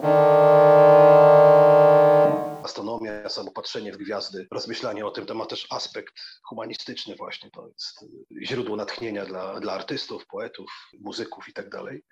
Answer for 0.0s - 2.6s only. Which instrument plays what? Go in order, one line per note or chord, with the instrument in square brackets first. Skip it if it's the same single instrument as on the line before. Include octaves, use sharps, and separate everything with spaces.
[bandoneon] D3 D#3